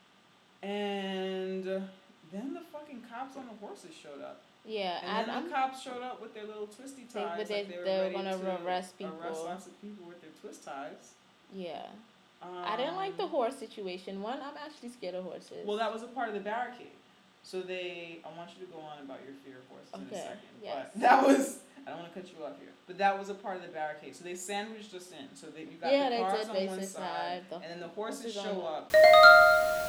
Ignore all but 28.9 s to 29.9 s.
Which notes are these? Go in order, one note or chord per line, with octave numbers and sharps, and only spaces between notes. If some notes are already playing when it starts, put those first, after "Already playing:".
D#5
F5
D#6
F6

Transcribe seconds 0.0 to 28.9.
and then the fucking cops on the horses showed up, yeah. and then I'm, the cops showed up with their little twisty They- ties. but they- like they were they were gonna to arrest people. Arrest lots of people with their twist ties. yeah. I didn't like the Um, horse situation. One, I'm actually scared of horses. Well, that was a part of the barricade. So they, I want you to go on about your fear of horses in a Okay, second. yes. But that was, I don't want to cut you off here. But that was a part of the barricade. So they sandwiched us in. So they, you got Yeah, the they cars did on basic one side, side, the and then the horses, horses on show the- up.